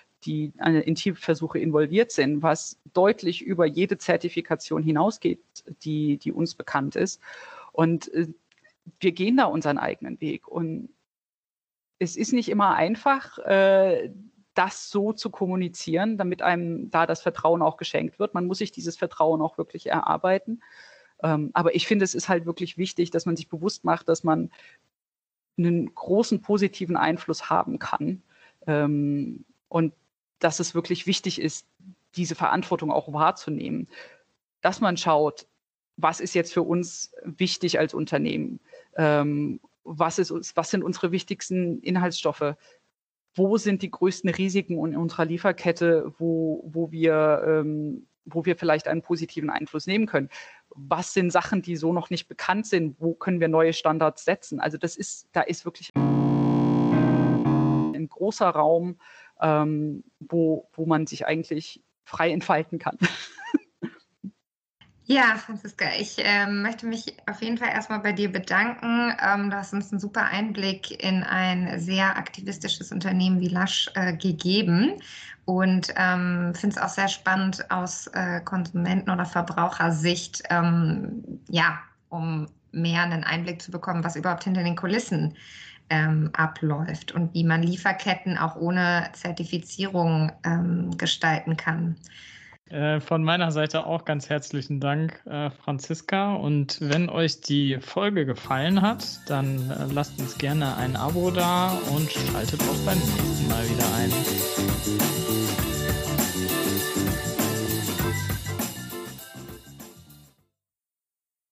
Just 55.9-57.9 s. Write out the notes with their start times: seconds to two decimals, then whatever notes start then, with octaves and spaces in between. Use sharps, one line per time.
55.96 A#1 C#3
56.92 C3 E3 D#4
57.45 D#2 C#3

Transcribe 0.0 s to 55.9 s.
die in Tierversuche involviert sind, was deutlich über jede Zertifikation hinausgeht, die, die uns bekannt ist. Und äh, wir gehen da unseren eigenen Weg. Und es ist nicht immer einfach, äh, das so zu kommunizieren, damit einem da das Vertrauen auch geschenkt wird. Man muss sich dieses Vertrauen auch wirklich erarbeiten. Ähm, aber ich finde, es ist halt wirklich wichtig, dass man sich bewusst macht, dass man einen großen positiven Einfluss haben kann. Ähm, und dass es wirklich wichtig ist, diese Verantwortung auch wahrzunehmen. Dass man schaut, was ist jetzt für uns wichtig als Unternehmen? Ähm, was, ist, was sind unsere wichtigsten Inhaltsstoffe? Wo sind die größten Risiken in unserer Lieferkette, wo, wo, wir, ähm, wo wir vielleicht einen positiven Einfluss nehmen können? Was sind Sachen, die so noch nicht bekannt sind? Wo können wir neue Standards setzen? Also das ist, da ist wirklich